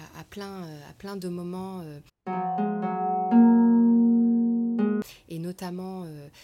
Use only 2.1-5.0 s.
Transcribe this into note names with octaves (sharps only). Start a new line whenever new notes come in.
F#3
F3
G#3
F#3
A#3
G#3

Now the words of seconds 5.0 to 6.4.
et notamment